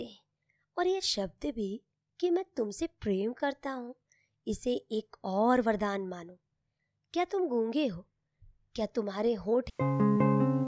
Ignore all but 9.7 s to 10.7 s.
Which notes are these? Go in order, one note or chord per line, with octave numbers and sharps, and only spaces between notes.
C#3 C5
G#3
C#3 C5
C4